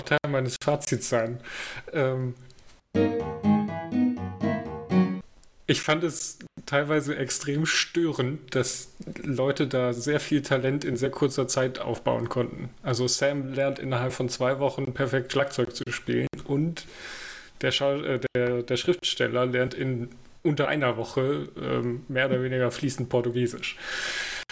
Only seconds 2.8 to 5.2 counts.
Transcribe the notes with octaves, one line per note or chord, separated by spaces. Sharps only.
A#3 D#4 A#4 C#5
D#2
D#3 G#3
E3
B3 D#4
F#2
D#3 A#3 E4
D#2
D#3 F#3 C#4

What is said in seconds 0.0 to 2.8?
Teil meines Fazits sein. Ähm,